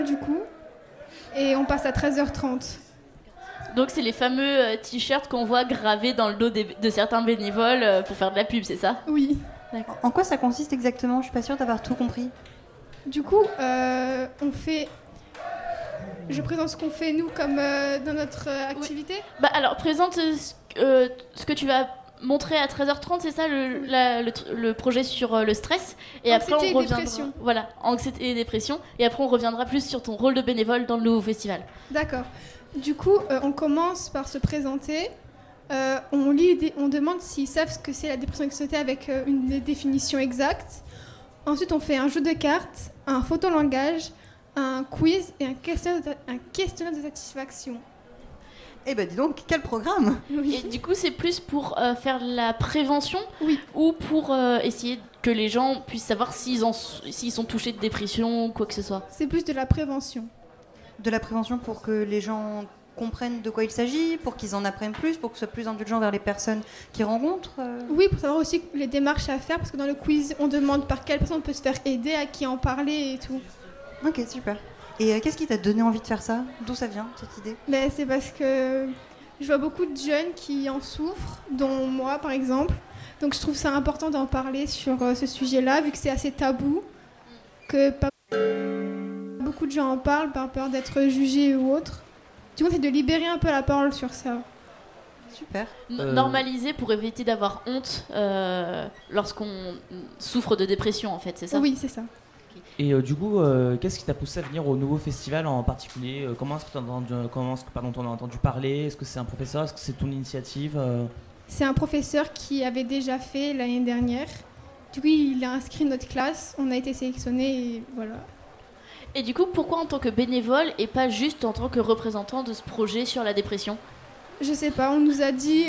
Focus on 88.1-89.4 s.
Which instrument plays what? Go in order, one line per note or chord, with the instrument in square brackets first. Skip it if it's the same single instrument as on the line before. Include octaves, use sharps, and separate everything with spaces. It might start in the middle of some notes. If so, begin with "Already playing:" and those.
[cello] G3 [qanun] C#4 F5 [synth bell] A4 G6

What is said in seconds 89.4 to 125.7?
beaucoup de gens en parlent par peur d'être jugés ou autre. Du coup, c'est de libérer un peu la parole sur ça. Super. Euh. Normaliser pour éviter d'avoir honte euh, lorsqu'on souffre de dépression, en fait, c'est ça? Oui, c'est ça. Et euh, du coup, euh, qu'est-ce qui t'a poussé à venir au nouveau festival en particulier Euh, Comment est-ce que tu entendu, comment est-ce que, pardon, t'en as entendu parler? Est-ce que c'est un professeur? Est-ce que c'est ton initiative euh? C'est un professeur qui avait déjà fait l'année dernière. Du coup, il a inscrit notre classe, on a été sélectionnés et voilà. Et du coup, pourquoi en tant que bénévole et pas juste en tant que représentant de ce projet sur la dépression? Je sais pas, on nous a dit